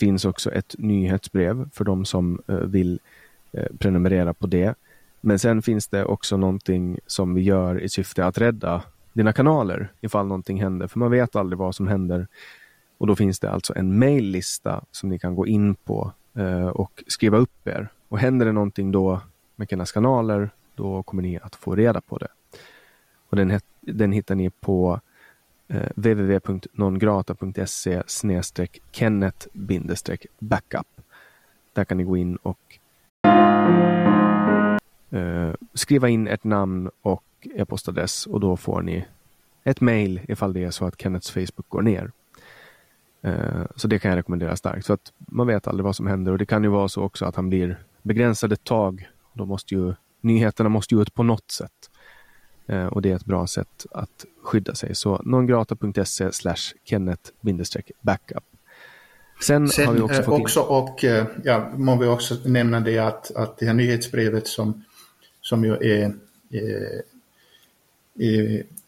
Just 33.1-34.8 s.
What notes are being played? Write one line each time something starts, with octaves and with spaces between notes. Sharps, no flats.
G#2 F4
F3
G#2
G#3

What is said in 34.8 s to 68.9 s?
eh, skriva in ert namn och e-postadress och då får ni ett mejl ifall det är så att Kennets Facebook går ner. Eh, så det kan jag rekommendera starkt. För att man vet aldrig vad som händer och det kan ju vara så också att han blir begränsad ett tag. Då måste ju nyheterna måste ju ut på något sätt. Eh, och det är ett bra sätt att skydda sig. Så nongrata.se slash kennet backup. Sen, Sen, har vi också fått också, in... och ja, må vi också nämna det att, att det här nyhetsbrevet som, som ju är, är, är